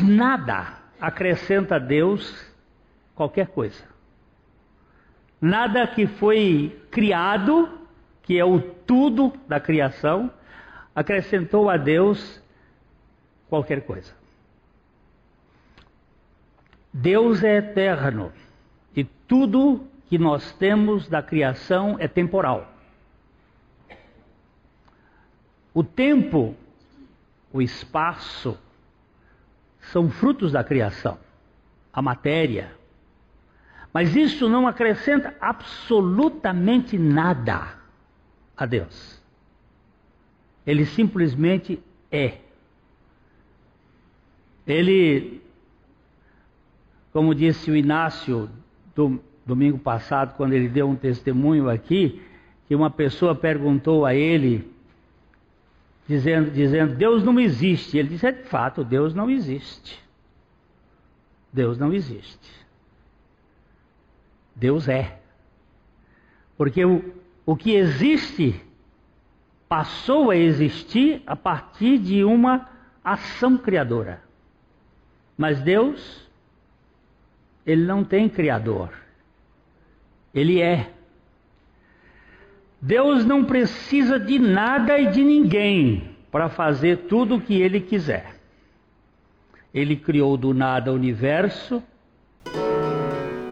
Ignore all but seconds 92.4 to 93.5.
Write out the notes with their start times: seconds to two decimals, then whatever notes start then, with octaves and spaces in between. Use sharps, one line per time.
92.46 B4
92.54 D#3 F#3 A3 A4
92.83 C#3 G#3 B3
93.11 B2 F#3 B3 F#4